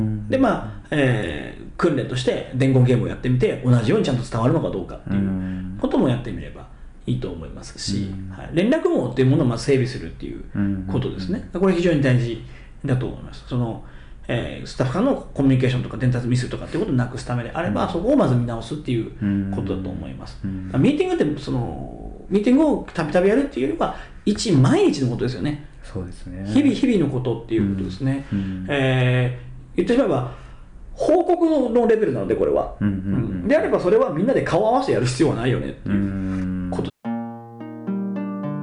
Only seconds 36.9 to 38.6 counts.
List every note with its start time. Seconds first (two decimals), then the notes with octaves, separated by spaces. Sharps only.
37.04 A#2
37.60 D#4
37.87 G3
38.16 D4
38.43 D3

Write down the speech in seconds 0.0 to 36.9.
うん。で、まあ、えー訓練として伝言ゲームをやってみて、同じようにちゃんと伝わるのかどうかっていううん。こともやってみればいいと思いますし、うん。はい、連絡網っていうものをまず整備するっていうことですね。これ非常に大事だと思います。そのえースタッフ間のコミュニケーションとか伝達ミスとかっていうことをなくすためであれば、そこをまず見直すっていうことだと思います。うん。ミーティングってそのミーティングをたびたびやるっていうよりは一毎日のことですよね。そうですね。日々日々のことっていうことですね。うん。うん。えー言ってしまえば、報告のレベルなので、これは。うんうんうん。うん。であれば、それはみんなで顔合わせてやる必要はないよねってう。いうんこと。